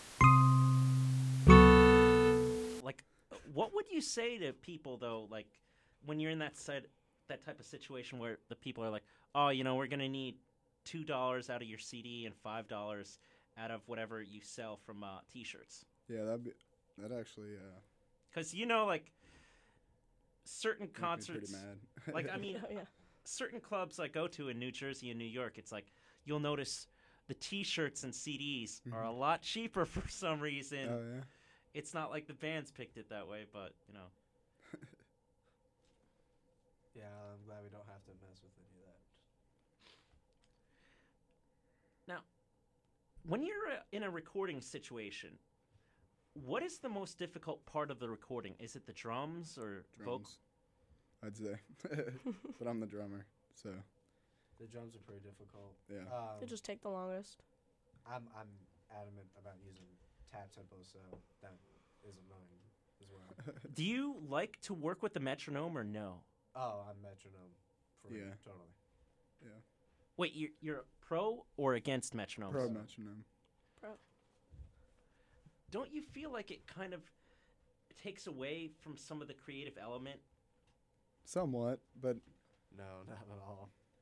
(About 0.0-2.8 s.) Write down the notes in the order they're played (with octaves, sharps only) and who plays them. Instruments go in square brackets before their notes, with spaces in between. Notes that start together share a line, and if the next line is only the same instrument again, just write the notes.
[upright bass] C3 [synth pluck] C6 D#6
[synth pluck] C#2 F#3 C#6 [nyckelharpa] B3 A4